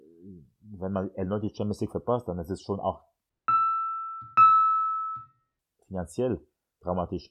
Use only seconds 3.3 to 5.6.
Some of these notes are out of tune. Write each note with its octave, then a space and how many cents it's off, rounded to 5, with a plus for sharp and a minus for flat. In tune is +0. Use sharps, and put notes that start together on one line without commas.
E6 +10
E6 -20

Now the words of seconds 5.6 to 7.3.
finanziell dramatisch.